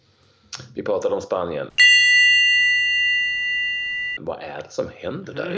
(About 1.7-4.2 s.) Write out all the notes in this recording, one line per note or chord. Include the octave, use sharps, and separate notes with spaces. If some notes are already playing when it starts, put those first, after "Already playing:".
B6 F7